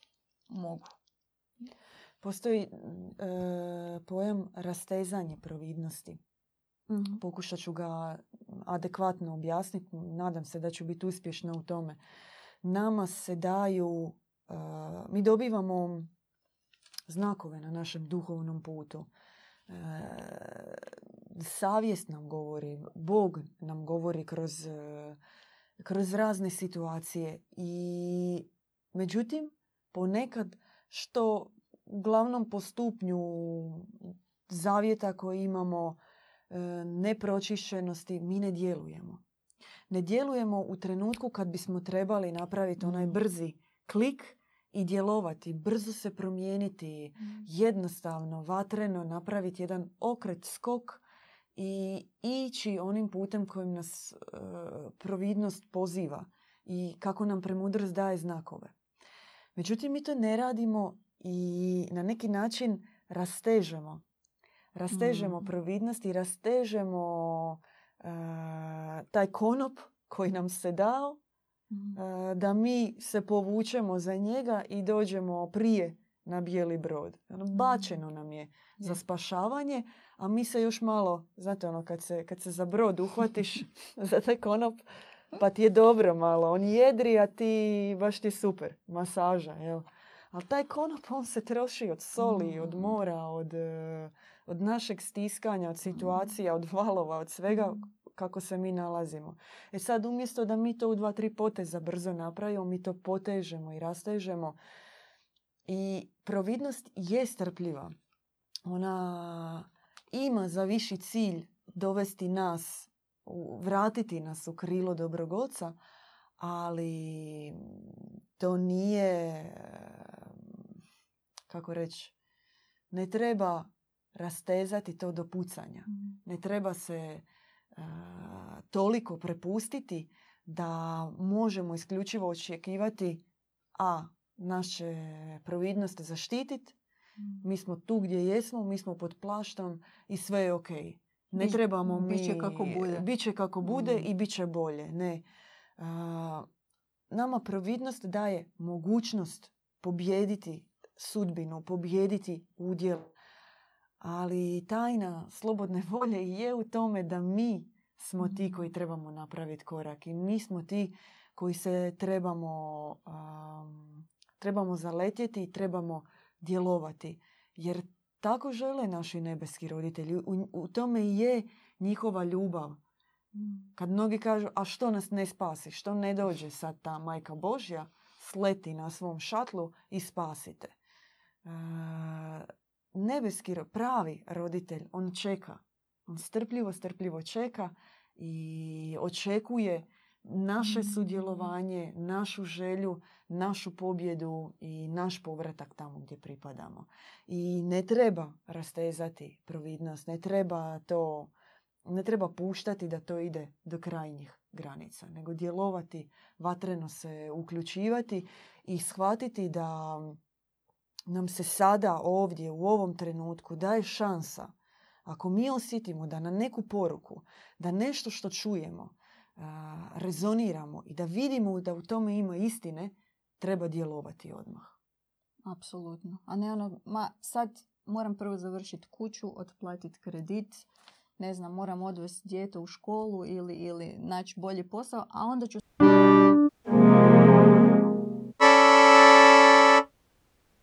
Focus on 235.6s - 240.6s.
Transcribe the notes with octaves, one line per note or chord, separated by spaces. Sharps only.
B2 G3 D4 G4
C3 F3 G#3 A#3
C#4 A4 D5 B5 C#6 E6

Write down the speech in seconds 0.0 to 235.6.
mogu. Postoji e, pojam rastezanje providnosti. mm Pokušat ću ga adekvatno objasniti. Nadam se da ću biti uspješna u tome. Nama se daju, e, mi dobivamo znakove na našem duhovnom putu. E, savjest nam govori, Bog nam govori kroz, e, kroz razne situacije. I međutim, ponekad što uglavnom po stupnju zavjeta koji imamo e, nepročišćenosti, mi ne djelujemo. Ne djelujemo u trenutku kad bismo trebali napraviti onaj mm. brzi klik i djelovati, brzo se promijeniti, mm. jednostavno, vatreno napraviti jedan okret, skok i ići onim putem kojim nas e, providnost poziva i kako nam premudrost daje znakove. Međutim, mi to ne radimo i na neki način rastežemo. Rastežemo mm. providnost i rastežemo e, taj konop koji nam se dao mm. e, da mi se povučemo za njega i dođemo prije na bijeli brod. Ono, mm. bačeno nam je za spašavanje, a mi se još malo, znate ono, kad se, kad se za brod uhvatiš za taj konop, pa ti je dobro malo. On jedri, a ti baš ti super. Masaža, jel? Ali taj konop, on se troši od soli, od mm. mora, od, e, od našeg stiskanja, od situacija, od valova, od svega kako se mi nalazimo. E sad, umjesto da mi to u dva, tri poteza brzo napravimo, mi to potežemo i rastežemo. I providnost je strpljiva. Ona ima za viši cilj dovesti nas, vratiti nas u krilo dobrogoca, ali to nije, kako reći, ne treba rastezati to do pucanja. Mm. Ne treba se toliko prepustiti da možemo isključivo očekivati a naše providnosti zaštititi Mm. Mi smo tu gdje jesmo, mi smo pod plaštom i sve je ok. Ne trebamo mi... Biće kako bude. Biće kako bude mm. i bit će bolje. Ne. nama providnost daje mogućnost pobijediti sudbinu, pobijediti udjel. ali tajna slobodne volje je u tome da mi smo ti koji trebamo napraviti korak i mi smo ti koji se trebamo, um, trebamo zaletjeti i trebamo djelovati. Jer tako žele naši nebeski roditelji. U, u tome i je njihova ljubav. Kad mnogi kažu, a što nas ne spasi, što ne dođe sad ta majka Božja, sleti na svom šatlu i spasite. E, nebeski pravi roditelj, on čeka. On strpljivo, strpljivo čeka i očekuje naše sudjelovanje, našu želju, našu pobjedu i naš povratak tamo gdje pripadamo. I ne treba rastezati providnost, ne treba to, ne treba puštati da to ide do krajnjih granica, nego djelovati, vatreno se uključivati i shvatiti da nam se sada ovdje u ovom trenutku daje šansa ako mi osjetimo da na neku poruku, da nešto što čujemo, rezoniramo i da vidimo da u tome ima istine, treba djelovati odmah. Apsolutno. A ne ono, ma sad moram prvo završiti kuću, otplatiti kredit, ne znam, moram odvesti dijete u školu ili, ili naći bolji posao, a onda ću